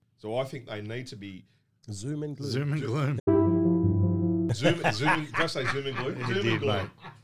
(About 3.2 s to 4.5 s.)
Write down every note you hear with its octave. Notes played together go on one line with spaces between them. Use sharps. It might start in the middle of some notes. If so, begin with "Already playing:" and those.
G2 E4 G4
F3
F3
G2
F3
F3